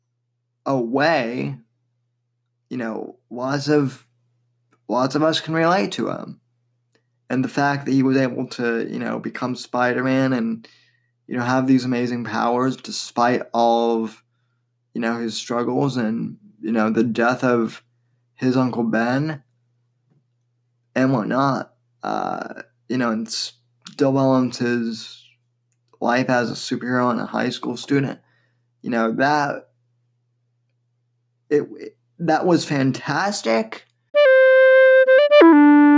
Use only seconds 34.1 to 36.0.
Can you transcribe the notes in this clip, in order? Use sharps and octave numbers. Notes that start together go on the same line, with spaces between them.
D5
C5
C5
D5
D5
E4
D4